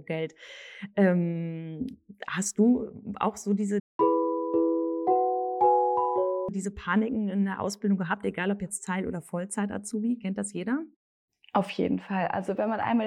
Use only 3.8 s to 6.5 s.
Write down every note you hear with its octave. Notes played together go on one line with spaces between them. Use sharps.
E4 G#4 B4 B5
E4 G#4 B4
F#4 B4 F#5
F#4 B4 G#5
B5
F#4 C#5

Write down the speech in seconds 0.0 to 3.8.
Geld. Ähm, hast du auch so diese,